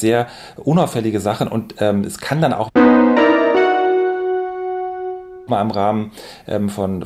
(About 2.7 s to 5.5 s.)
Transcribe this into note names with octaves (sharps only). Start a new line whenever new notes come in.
B3 C#4 D#4 B4 C5
D#4 E4 A#4 D5 A#5
F#4 F#5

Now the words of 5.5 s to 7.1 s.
mal im Rahmen ähm, von,